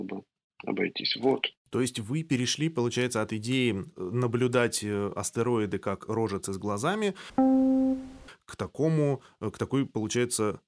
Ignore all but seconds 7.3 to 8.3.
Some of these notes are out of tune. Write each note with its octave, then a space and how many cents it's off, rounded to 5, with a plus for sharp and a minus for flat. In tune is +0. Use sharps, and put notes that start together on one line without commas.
C4 +10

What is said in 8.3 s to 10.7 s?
к такому, э, к такой, получается,